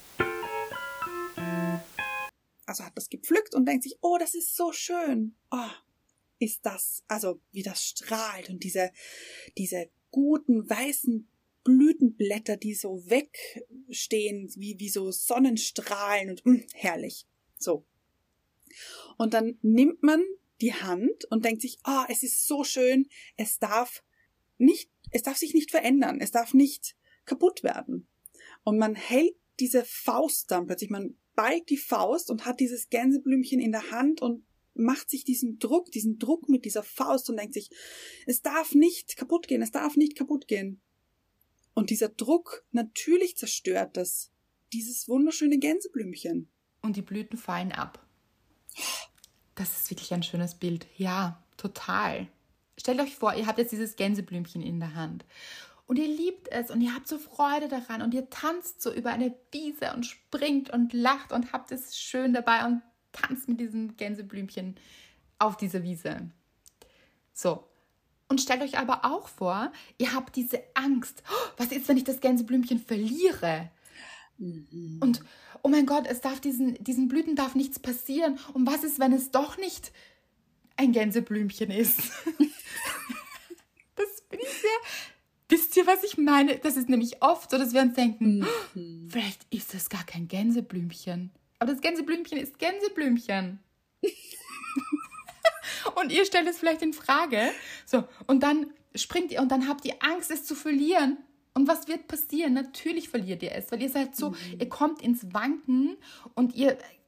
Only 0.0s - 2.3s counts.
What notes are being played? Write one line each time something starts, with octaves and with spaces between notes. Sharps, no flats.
F4 A4 G5 F6
A4 C#5 G#5 A#5
C#5 B5 F6
F4 E6
F3 E4
C5 G#5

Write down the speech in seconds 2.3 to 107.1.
Also hat das gepflückt und denkt sich, oh, das ist so schön. Oh, ist das, also wie das strahlt und diese, diese guten weißen Blütenblätter, die so wegstehen, wie, wie so Sonnenstrahlen und mh, mm, herrlich. So. Und dann nimmt man die Hand und denkt sich, oh, es ist so schön, es darf nicht, es darf sich nicht verändern, es darf nicht kaputt werden. Und man hält diese Faust dann plötzlich, man ballt die Faust und hat dieses Gänseblümchen in der Hand und macht sich diesen Druck, diesen Druck mit dieser Faust und denkt sich, es darf nicht kaputt gehen, es darf nicht kaputt gehen. Und dieser Druck natürlich zerstört das, dieses wunderschöne Gänseblümchen. Und die Blüten fallen ab. Das ist wirklich ein schönes Bild. Ja, total. Stellt euch vor, ihr habt jetzt dieses Gänseblümchen in der Hand und ihr liebt es und ihr habt so Freude daran und ihr tanzt so über eine Wiese und springt und lacht und habt es schön dabei und tanzt mit diesem Gänseblümchen auf dieser Wiese. So. Und stellt euch aber auch vor, ihr habt diese Angst. Oh, was ist, wenn ich das Gänseblümchen verliere? Mhm. Und oh mein Gott, es darf diesen, diesen Blüten darf nichts passieren. Und was ist, wenn es doch nicht ein Gänseblümchen ist? das bin ich sehr, Wisst ihr, was ich meine? Das ist nämlich oft so, dass wir uns denken, mhm. vielleicht ist es gar kein Gänseblümchen. Aber das Gänseblümchen ist Gänseblümchen. und ihr stellt es vielleicht in Frage. So, und dann springt ihr und dann habt ihr Angst, es zu verlieren. Und was wird passieren? Natürlich verliert ihr es, weil ihr seid so, mhm. ihr kommt ins Wanken und ihr